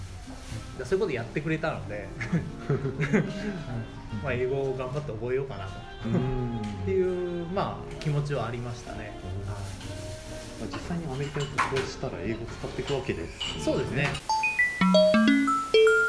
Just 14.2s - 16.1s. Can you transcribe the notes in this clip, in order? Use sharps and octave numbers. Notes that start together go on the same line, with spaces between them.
A5
D#7
B6
F#3
D#5
A3
C#4
E6
A4
F6